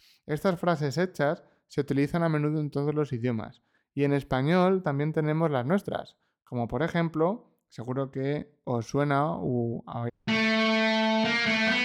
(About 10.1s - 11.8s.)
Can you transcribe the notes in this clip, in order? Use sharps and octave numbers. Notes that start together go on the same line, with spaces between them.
A3
A#3
A3
B3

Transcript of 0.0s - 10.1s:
Estas frases hechas se utilizan a menudo en todos los idiomas y en español también tenemos las nuestras, como por ejemplo, seguro que os suena o,